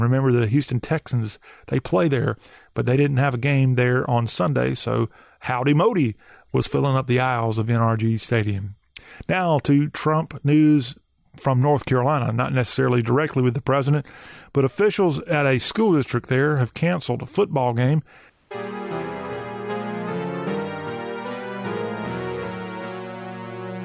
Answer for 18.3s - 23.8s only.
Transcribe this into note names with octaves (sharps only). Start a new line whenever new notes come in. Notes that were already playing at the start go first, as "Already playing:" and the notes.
A#2 G3 G#4
E2 C3 E3 G3 G#4
A#2 G3 G#4
A#2 F3 G#3 G#4
F#2 C#3 F3 A4
G2 D#3 G3 A#4
A#2 G3
B2 G3 B4
A2 F3 G#3 A#4
E2 B2 F#3
A2 F#3
A#2 F#3